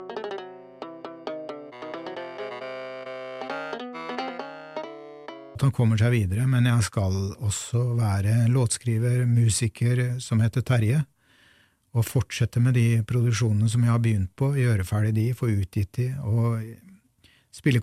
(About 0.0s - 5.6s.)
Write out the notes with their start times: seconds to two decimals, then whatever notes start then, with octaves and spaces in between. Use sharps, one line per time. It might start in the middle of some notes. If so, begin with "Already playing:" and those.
Already playing: C3 F#3
0.09 A#3
0.16 A3
0.24 G#3
0.31 G3
0.38 F#3
0.82 E3
1.05 E3
1.27 D#3
1.49 D3
1.71 B2
1.82 D#3
1.94 C3 E3
2.06 F#3
2.16 C3 F3
2.38 C3 G#3
2.50 B2
2.61 C3
3.06 C3
3.41 C4
3.50 D#3 C#4
3.73 A#3
3.79 B3
3.94 E3
4.09 B3
4.17 F3 C4
4.28 B3
4.39 D#3 C#4
4.76 D#4
4.83 D3 E4
5.28 C#3 E4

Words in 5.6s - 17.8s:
at han kommer seg videre, men jeg skal også være låtskriver, musiker som heter Terje, og fortsette med de produksjonene som jeg har begynt på, gjøre ferdig de, få utgitt de, og spille